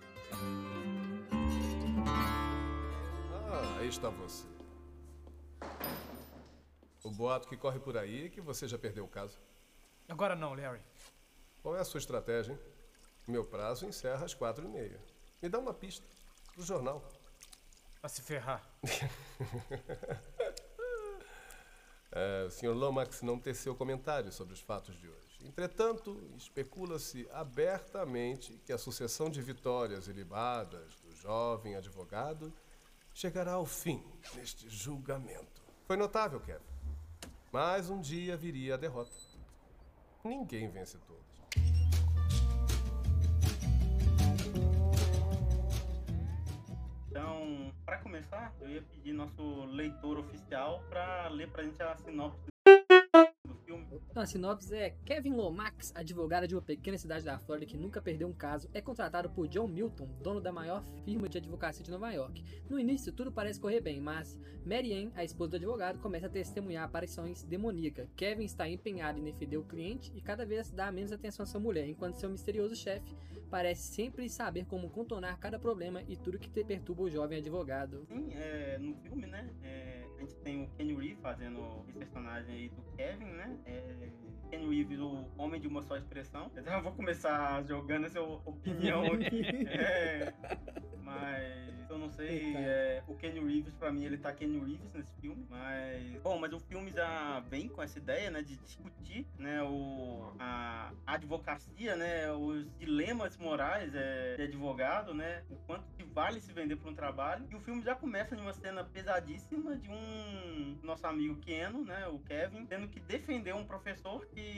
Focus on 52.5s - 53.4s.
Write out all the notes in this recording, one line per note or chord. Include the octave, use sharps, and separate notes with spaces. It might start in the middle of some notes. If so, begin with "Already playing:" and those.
G4
F#4
E4